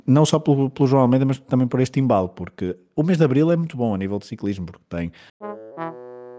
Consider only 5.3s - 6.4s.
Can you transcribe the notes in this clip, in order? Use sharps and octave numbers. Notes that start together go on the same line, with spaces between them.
A2 G#3
C#3
B2 E3